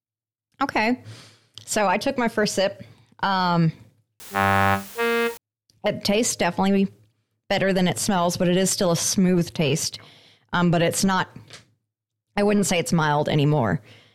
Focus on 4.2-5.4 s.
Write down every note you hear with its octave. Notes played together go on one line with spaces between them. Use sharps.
G2
A#3